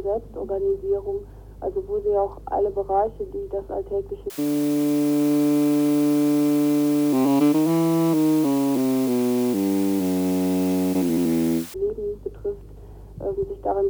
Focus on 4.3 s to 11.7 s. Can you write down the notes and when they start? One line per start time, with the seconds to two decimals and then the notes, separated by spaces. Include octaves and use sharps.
4.39 D3
7.13 C3
7.26 C#3
7.40 D3
7.54 D#3
7.67 E3
8.14 D#3
8.44 C#3
8.76 C3
9.08 B2
9.54 G2
10.01 F#2
10.94 F#2
11.02 F2
11.10 E2
11.17 F2
11.26 E2